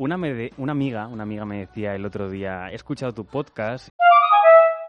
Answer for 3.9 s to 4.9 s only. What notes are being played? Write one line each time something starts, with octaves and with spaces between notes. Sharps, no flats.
F5
D6
D#6
G#5
E5